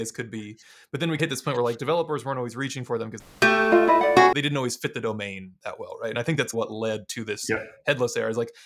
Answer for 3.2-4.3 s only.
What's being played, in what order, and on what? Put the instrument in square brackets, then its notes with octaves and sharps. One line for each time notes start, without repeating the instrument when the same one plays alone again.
[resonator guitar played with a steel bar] A3 [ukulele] G4
[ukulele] F4 D#5
E4 B4 D#5
D5 F#5
[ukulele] C#4 G#4 [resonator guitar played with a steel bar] F#4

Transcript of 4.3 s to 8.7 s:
they didn't always fit the domain that well, right? And I think that's what led to this Yeah. headless era. Is like